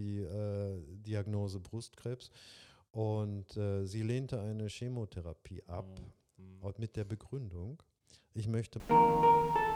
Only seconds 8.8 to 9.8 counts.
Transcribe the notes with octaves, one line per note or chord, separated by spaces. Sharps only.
F2 D#3 A#3 A#4
A#4
A4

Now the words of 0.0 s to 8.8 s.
die äh, Diagnose Brustkrebs und äh, sie lehnte eine Chemotherapie ab Mhm. mit der Begründung, ich möchte